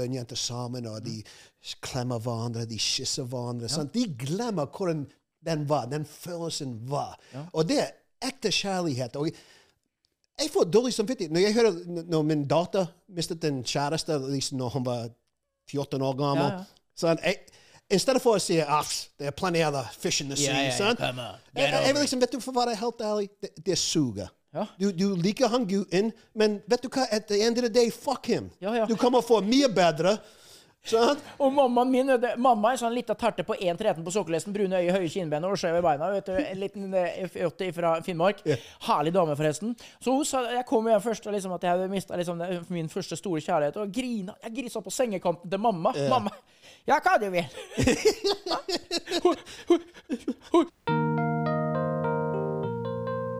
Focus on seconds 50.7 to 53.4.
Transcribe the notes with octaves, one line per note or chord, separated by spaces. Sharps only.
D#3 A#3 A#4
F5
D#5
C5
A#4
G4
A#2 F3 A#3 A#4
C5
C5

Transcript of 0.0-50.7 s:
og en jente sammen, og de klemmer hverandre, de kysser hverandre sånn, De glemmer hvordan den var, den følelsen var. Og det ekte kjærlighet. Og jeg får dårlig samvittighet når jeg hører når min datter mistet en kjæreste liksom når hun var 14 år gammel. Ja, ja. Sånn, jeg, I stedet for å si at det er plenty other fish in the sea. yeah, yeah, sånn. Jeg, jeg, vil liksom, vet du, for å være helt ærlig, det, det suger. Ja. Du, du liker han gutten, men vet du hva? At the end of the day, fuck him. Du kommer få mye bedre. Sånn? Og mammaen min, det, mamma er sånn lita terte på 1,13 på sokkelesten, brune øyne, høye kinnben og skjeve beina. vet du, En liten eh, F80 fra Finnmark. Herlig dame, forresten. Så hun sa, Jeg kom hjem først og liksom at jeg hadde mista liksom, min første store kjærlighet, og grina. Jeg grisa på sengekanten til mamma. Mamma Ja, hva du vil?